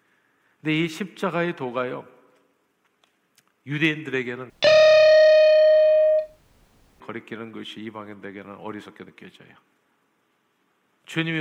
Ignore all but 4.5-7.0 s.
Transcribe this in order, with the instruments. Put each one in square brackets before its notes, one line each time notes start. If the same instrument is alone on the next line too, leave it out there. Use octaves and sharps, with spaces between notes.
[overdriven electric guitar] D5 D#5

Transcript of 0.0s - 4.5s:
근데 이 십자가의 도가요, 유대인들에게는